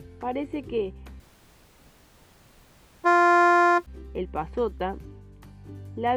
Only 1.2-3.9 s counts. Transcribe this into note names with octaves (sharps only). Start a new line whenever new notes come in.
F4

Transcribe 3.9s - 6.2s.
el pasota, la